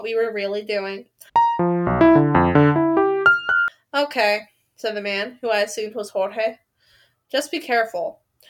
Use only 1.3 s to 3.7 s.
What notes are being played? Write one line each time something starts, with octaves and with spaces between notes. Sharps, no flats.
A#5
F3
B1
E4
D3
F2
D3
E4
G4
F6
F#6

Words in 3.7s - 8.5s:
Okay, said the man, who I assumed was Jorge. Just be careful.